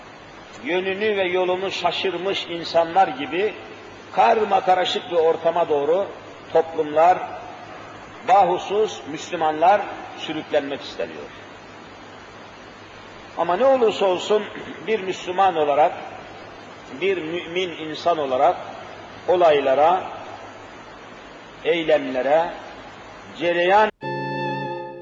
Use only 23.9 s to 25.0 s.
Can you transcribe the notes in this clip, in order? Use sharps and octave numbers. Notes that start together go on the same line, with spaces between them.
C#2 C#3 G3 C#4 F4 G#4 C5 A5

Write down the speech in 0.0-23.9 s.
yönünü ve yolunu şaşırmış insanlar gibi karma karışık bir ortama doğru toplumlar, bahusuz Müslümanlar sürüklenmek isteniyor. Ama ne olursa olsun bir Müslüman olarak, bir mümin insan olarak olaylara, eylemlere, cereyan